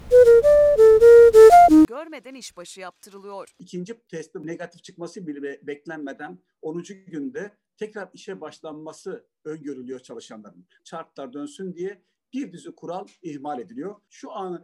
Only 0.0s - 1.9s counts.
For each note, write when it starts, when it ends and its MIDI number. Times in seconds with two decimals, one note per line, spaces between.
0.11 0.23 71
0.25 0.39 70
0.43 0.74 74
0.77 0.97 69
1.00 1.28 70
1.33 1.50 69
1.51 1.69 77
1.70 1.83 63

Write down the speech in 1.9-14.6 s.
görmeden işbaşı yaptırılıyor. İkinci testin negatif çıkması bile beklenmeden 10. günde tekrar işe başlanması öngörülüyor çalışanların. Çarklar dönsün diye bir dizi kural ihmal ediliyor. Şu anın